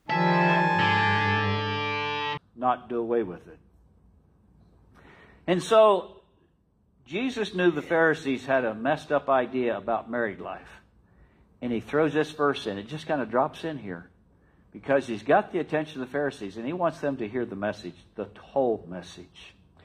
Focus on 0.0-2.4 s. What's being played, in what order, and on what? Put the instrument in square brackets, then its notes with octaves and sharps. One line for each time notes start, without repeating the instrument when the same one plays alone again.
[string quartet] D#3 F3 G3 [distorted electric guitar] E5 [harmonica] G#5 A5
[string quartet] G#2 [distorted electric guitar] D3